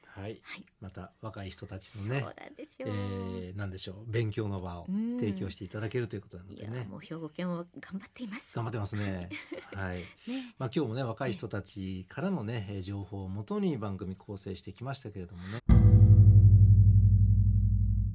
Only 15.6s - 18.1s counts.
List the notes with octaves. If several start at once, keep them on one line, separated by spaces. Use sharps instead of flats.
A1 G2